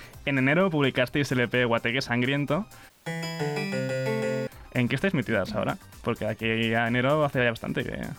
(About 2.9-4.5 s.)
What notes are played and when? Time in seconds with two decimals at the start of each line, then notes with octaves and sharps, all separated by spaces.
3.07 E3
3.23 E4
3.40 D3
3.56 G3
3.72 C3
3.89 C3
4.06 A3
4.22 C3